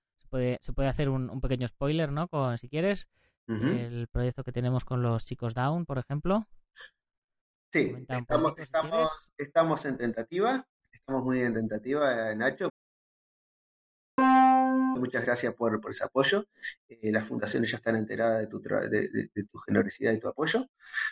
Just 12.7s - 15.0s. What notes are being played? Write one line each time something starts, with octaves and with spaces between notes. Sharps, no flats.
C4 C5 G5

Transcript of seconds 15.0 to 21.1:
Muchas gracias por, por ese apoyo. Eh, las fundaciones ya están enteradas de tu, de, tu generosidad y tu apoyo.